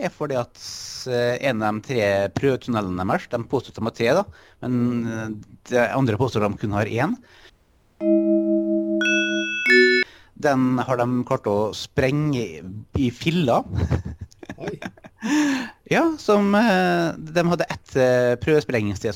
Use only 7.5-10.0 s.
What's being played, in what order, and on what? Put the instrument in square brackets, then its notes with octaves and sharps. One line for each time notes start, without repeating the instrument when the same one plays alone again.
[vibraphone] G#3 E4 D#5
[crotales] F#6 E7
[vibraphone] B3 F#4 [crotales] A6 C#7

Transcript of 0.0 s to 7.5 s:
er fordi at eh, en av de tre prøvetunnelene deres, de påstår de har tre, da, men eh, de andre påstår de kun har én.